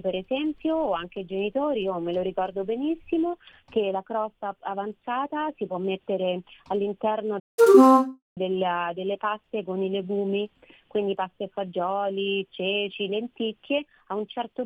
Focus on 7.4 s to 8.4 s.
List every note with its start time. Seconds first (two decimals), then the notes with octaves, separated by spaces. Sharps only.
7.59 A#4
7.67 G4
7.76 C4